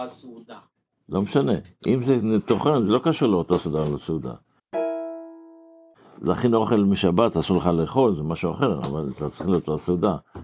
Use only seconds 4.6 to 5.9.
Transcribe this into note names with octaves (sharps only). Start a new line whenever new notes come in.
E4 A#4 E5 G#5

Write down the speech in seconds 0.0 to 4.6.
לא משנה. אם זה טוחן, זה לא קשור לאותו סעודה או לסעודה.